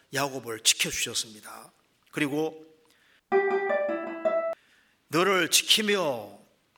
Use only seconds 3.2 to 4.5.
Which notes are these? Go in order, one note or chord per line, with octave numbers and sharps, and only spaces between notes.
G4
G4
D5
E4
E4
E5